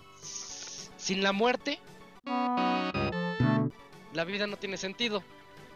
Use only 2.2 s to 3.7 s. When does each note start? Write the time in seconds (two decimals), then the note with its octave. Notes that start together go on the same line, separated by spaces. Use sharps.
2.27 B3 C#4
2.57 F#3 C#4 D#4
2.94 C#2 G2 C#3 D#6
3.12 F3 A4
3.40 B2 D3 A3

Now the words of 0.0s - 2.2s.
sin la muerte